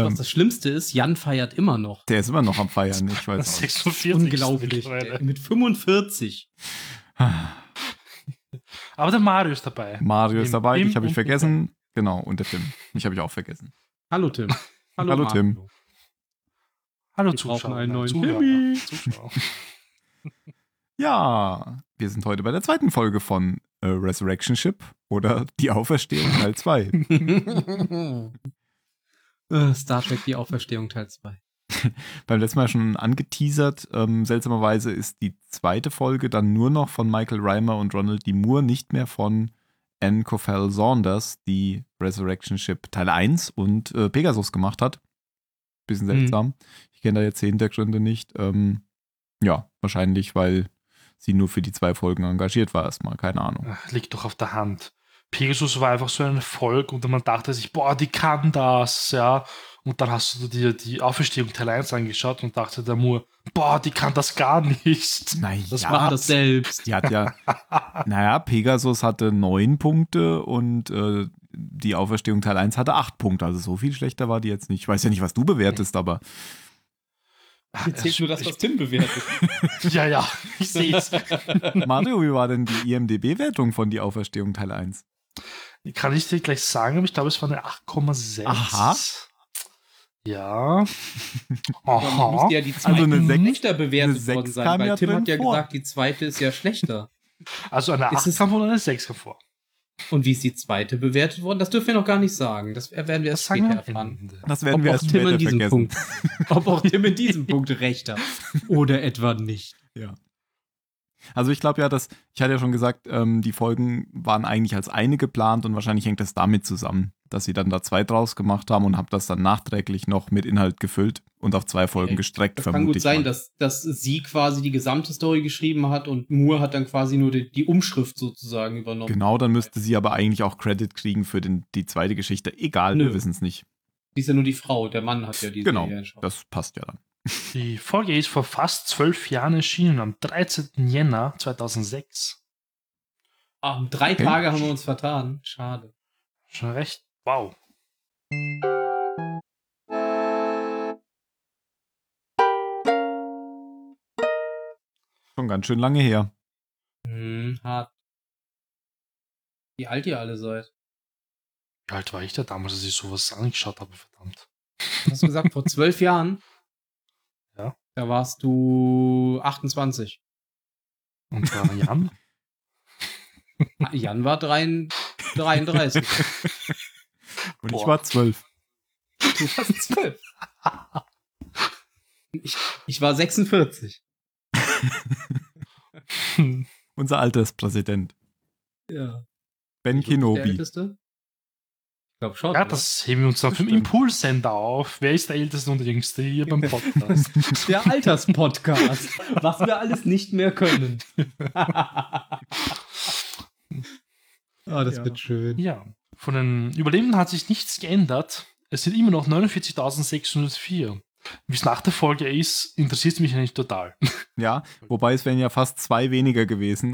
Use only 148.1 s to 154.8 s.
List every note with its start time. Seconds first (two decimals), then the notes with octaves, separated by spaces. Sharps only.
148.31 D3 C7 E7
148.62 G4 C5 F#5 G5 F6
149.18 E3 G#5
149.91 A3 C4 E4 A4 G#5 A5
152.39 G4 A#4 G5 B5
152.85 C#4 A#4 F5
154.18 A#4 D#5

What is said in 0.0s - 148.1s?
du, Ähm. was das Schlimmste ist? Jan feiert immer noch. Der ist immer noch am Feiern. Ich weiß nicht. 46. Unglaublich. mittlerweile. Mit 45. Aber der Mario ist dabei. Mario ist dabei, Tim dich habe ich vergessen. Genau, und der Tim. Mich habe ich auch vergessen. Hallo Tim. Hallo, Marco. Tim. Hallo Wir Zuschauer. einen neuen Zuhörer, Timmy. Zuschauer. Ja, wir sind heute bei der zweiten Folge von äh, Resurrection Ship oder Die Auferstehung Teil 2. Äh, Star Trek Die Auferstehung Teil 2. Beim letzten Mal schon angeteasert. Ähm, seltsamerweise ist die zweite Folge dann nur noch von Michael Reimer und Ronald D. Moore, nicht mehr von Anne Coffell Saunders, die Resurrection Ship Teil 1 und äh, Pegasus gemacht hat. Bisschen Mhm. seltsam. Ich kenne da jetzt die Hintergründe nicht. Ähm, ja, wahrscheinlich, weil sie nur für die zwei Folgen engagiert war, erstmal. Keine Ahnung. Ach, Liegt doch auf der Hand. Pegasus war einfach so ein Erfolg und man dachte sich, boah, die kann das, ja. Und dann hast du dir die Auferstehung Teil 1 angeschaut und dachte der Moore, boah, die kann das gar nicht. Naja, Das macht das selbst. Die hat ja, naja, Pegasus hatte neun Punkte und äh, die Auferstehung Teil 1 hatte acht Punkte. Also so viel schlechter war die jetzt nicht. Ich weiß ja nicht, was du bewertest, aber Hier zählt nur das, was Tim bewertet. Ja, ja, ich sehe es. Mario, wie war denn die IMDB-Wertung von die Auferstehung Teil 1? Kann ich dir gleich sagen, aber ich glaube, es war eine 8,6. Aha. Ja. Aha. ja die zweite Also eine Sechs- schlechter bewertet eine Sechs worden sein, weil Tim hat ja vor. gesagt, die zweite ist ja schlechter. Also eine Ist 8 es- kam von einer 6 hervor. Und wie ist die zweite bewertet worden? Das dürfen wir noch gar nicht sagen. Das werden wir erst sagen später erfahren. Das werden Ob wir auch erst Tim später in diesem vergessen. Punkt, ob auch Tim in diesem Punkt recht hat. Oder etwa nicht. Ja. Also ich glaube ja, dass, ich hatte ja schon gesagt, ähm, die Folgen waren eigentlich als eine geplant und wahrscheinlich hängt das damit zusammen, dass sie dann da zwei draus gemacht haben und habe das dann nachträglich noch mit Inhalt gefüllt und auf zwei Folgen Okay. gestreckt, Das kann gut ich sein, mal. dass, dass sie quasi die gesamte Story geschrieben hat und Moore hat dann quasi nur die, die Umschrift sozusagen übernommen. Genau, dann müsste sie aber eigentlich auch Credit kriegen für den, die zweite Geschichte. Egal, Nö. wir wissen es nicht. Die ist ja nur die Frau, der Mann hat ja die Genau, das passt ja dann. Die Folge ist vor fast zwölf Jahren erschienen, am 13. Jänner 2006. Ah, um drei Okay. Tage haben wir uns vertan. Schade. Schon recht, wow.